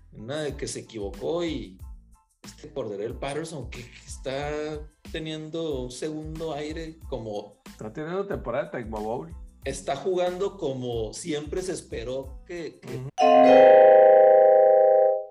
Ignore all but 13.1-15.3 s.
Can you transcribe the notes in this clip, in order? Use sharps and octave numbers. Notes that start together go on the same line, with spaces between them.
C4 A4 D#5 F5 F#5
G#4 B4 C5 D#5 E5 G5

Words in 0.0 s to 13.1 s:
una de que se equivocó y este el Patterson que, está teniendo un segundo aire como... Está teniendo temporada de Bowl. Está jugando como siempre se esperó que,